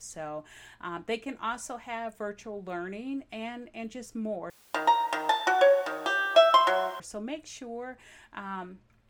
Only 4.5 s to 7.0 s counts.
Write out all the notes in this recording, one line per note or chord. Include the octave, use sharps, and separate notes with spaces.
D#3
A#5
D#3
A5
F#4
C#5
D#3
G4
E5
C6
F#3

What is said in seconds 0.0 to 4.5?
So um, they can also have virtual learning and and just more.